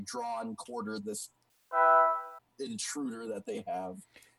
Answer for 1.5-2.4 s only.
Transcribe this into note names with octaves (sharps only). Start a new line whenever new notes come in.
E4 B4 E5 G5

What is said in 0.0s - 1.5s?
draw and quarter this